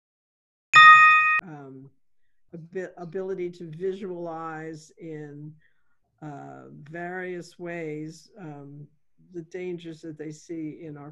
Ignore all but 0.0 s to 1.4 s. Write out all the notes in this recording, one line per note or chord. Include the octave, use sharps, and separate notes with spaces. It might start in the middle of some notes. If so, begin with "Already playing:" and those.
D#6 A#6 D#7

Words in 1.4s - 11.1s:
um, ab- ability to visualize in uh, various ways um, the dangers that they see in our